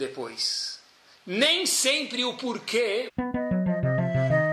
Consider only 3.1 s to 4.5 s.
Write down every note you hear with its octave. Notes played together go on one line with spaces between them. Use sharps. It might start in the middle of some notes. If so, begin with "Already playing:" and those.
B3
B3 D#5
F#3
F3 D#5
C3 D#5
F3 E5
C3
D#3 D#5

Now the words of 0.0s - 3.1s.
depois. Nem sempre o porquê